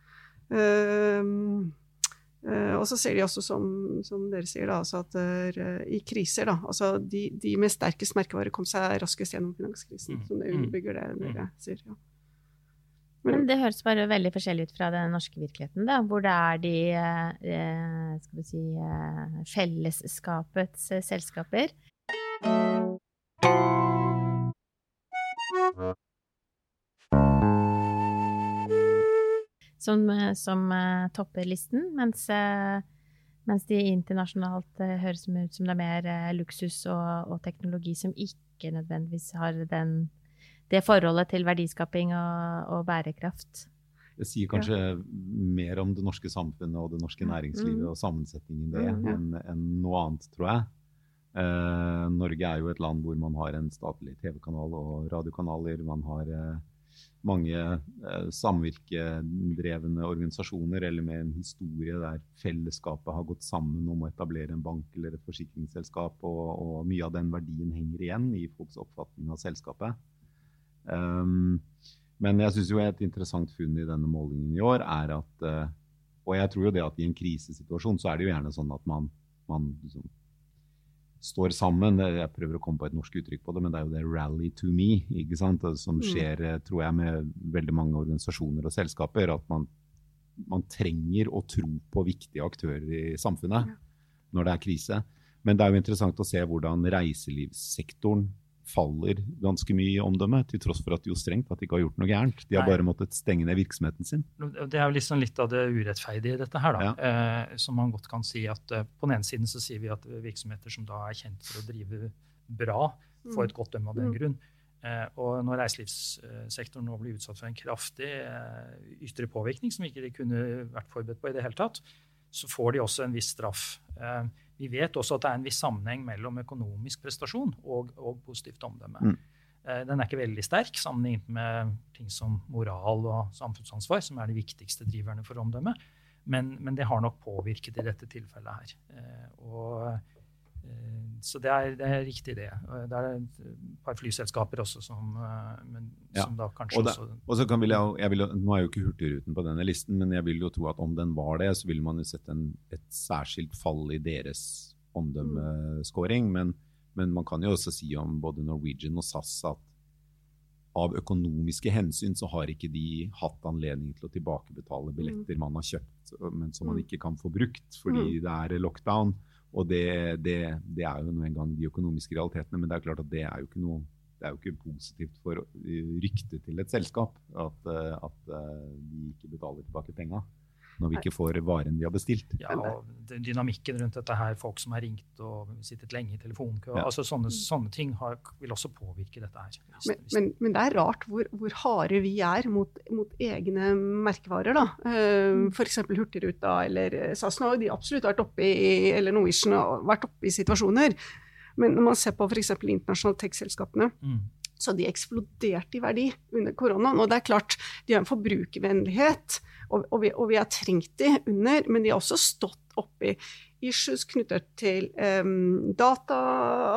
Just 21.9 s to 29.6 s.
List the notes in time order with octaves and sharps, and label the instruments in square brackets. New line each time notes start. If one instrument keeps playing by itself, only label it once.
[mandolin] A4 A#5
[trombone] F#3 [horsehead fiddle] A3 [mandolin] D#5 E5
[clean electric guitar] B1 F#5 [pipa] F3 [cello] E4 [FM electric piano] F#4 C6
[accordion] F#5
A#5
F#4
F#2
[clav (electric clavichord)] C#2 [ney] A5
[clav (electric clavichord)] G#2
[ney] A4